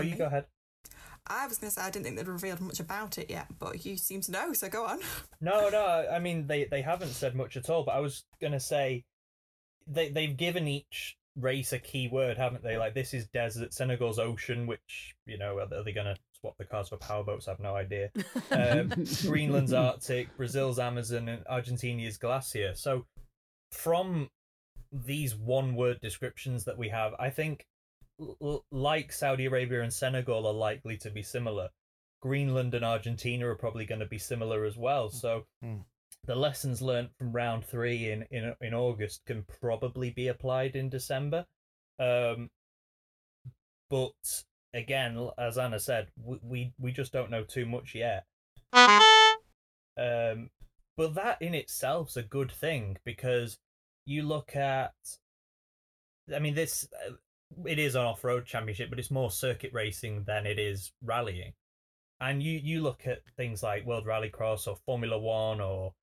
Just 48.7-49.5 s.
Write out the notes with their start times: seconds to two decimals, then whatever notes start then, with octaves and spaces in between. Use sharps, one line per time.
48.76 B3
48.87 G#3
48.99 A4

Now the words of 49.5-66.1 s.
Um, but that in itself's a good thing because you look at I mean, this uh, it is an off-road championship, but it's more circuit racing than it is rallying. And you you look at things like World Rallycross or Formula One or